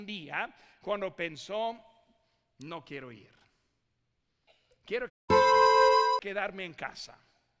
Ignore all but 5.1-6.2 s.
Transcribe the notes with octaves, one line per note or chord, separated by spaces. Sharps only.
A4 C5 B5